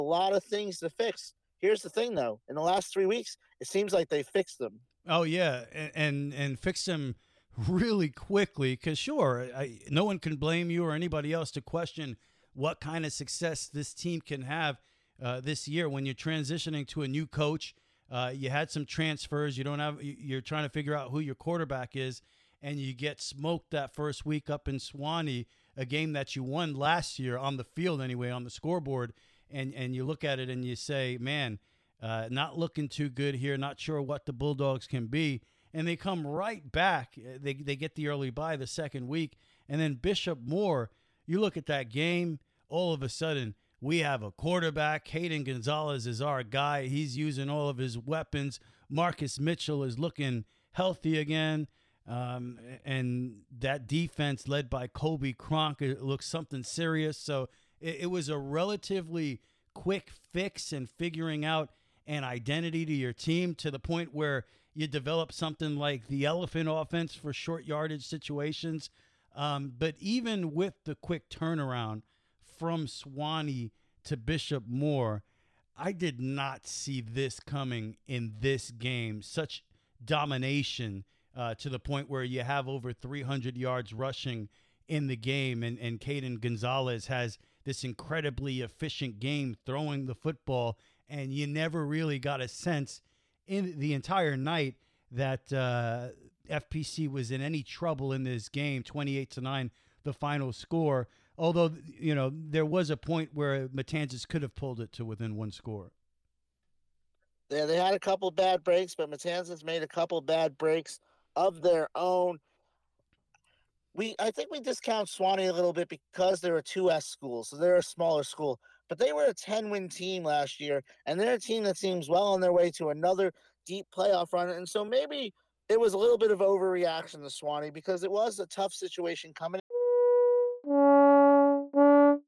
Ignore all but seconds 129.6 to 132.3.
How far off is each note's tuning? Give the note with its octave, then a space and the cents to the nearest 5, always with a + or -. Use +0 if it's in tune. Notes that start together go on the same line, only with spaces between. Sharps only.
B4 -25
C#4 +30
D4 -40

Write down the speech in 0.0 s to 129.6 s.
lot of things to fix. Here's the thing, though: in the last three weeks, it seems like they fixed them. Oh yeah, and and, and fixed them really quickly. Because sure, I, no one can blame you or anybody else to question what kind of success this team can have uh, this year when you're transitioning to a new coach. Uh, you had some transfers. You don't have. You're trying to figure out who your quarterback is, and you get smoked that first week up in Suwannee, a game that you won last year on the field anyway, on the scoreboard. And and you look at it and you say, man, uh, not looking too good here. Not sure what the Bulldogs can be. And they come right back. They they get the early bye the second week, and then Bishop Moore. You look at that game. All of a sudden, we have a quarterback. Hayden Gonzalez is our guy. He's using all of his weapons. Marcus Mitchell is looking healthy again. Um, and that defense led by Colby Cronk looks something serious. So it, it was a relatively quick fix and figuring out an identity to your team to the point where you develop something like the elephant offense for short yardage situations. Um, but even with the quick turnaround, from Suwannee to Bishop Moore, I did not see this coming in this game. Such domination uh, to the point where you have over 300 yards rushing in the game, and and Caden Gonzalez has this incredibly efficient game throwing the football, and you never really got a sense in the entire night that uh, FPC was in any trouble in this game. 28 to nine, the final score although you know there was a point where Matanzas could have pulled it to within one score. Yeah, they had a couple bad breaks, but Matanzas made a couple bad breaks of their own. We, I think we discount Suwannee a little bit because they're a two S school, so they're a smaller school. But they were a 10 win team last year, and they're a team that seems well on their way to another deep playoff run. And so maybe it was a little bit of overreaction to Suwannee because it was a tough situation coming